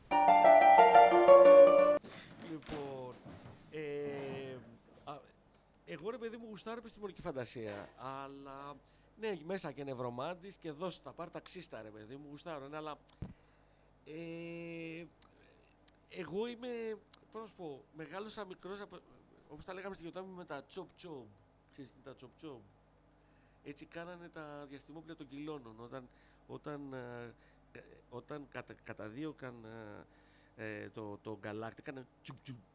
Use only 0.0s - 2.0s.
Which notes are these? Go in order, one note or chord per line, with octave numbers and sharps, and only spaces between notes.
D4 G5 A#5
F5 A5
D4 E5 G5
E5 G5
A#4 F5 A5
D5 F5
F4 D5
C#5
D4 C#5
D5
D4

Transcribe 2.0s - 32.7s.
Λοιπόν, ε, α, εγώ ρε παιδί μου γουστάρω επιστημονική φαντασία, αλλά ναι, μέσα και νευρομάντης και δώσε τα πάρτα ξύστα ρε παιδί μου, γουστάρω, ναι, αλλά ε, εγώ είμαι, πώς να σου πω, μεγάλωσα μικρός, από, όπως τα λέγαμε στη γιορτά μου με τα chop chop, ξέρεις τι είναι τα chop chop. Έτσι κάνανε τα διαστημόπλια των κυλώνων, όταν, όταν, ε, ε, όταν κατα, καταδίωκαν ε, ε, το, το γκαλάκτη, έκαναν τσουπ τσουπ,